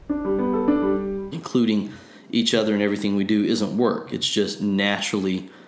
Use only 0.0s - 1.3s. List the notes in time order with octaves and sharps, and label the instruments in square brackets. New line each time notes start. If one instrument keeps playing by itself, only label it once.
[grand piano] D4
G3
B3
A4
D4
G3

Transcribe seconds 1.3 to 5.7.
Including each other and everything we do isn't work. It's just naturally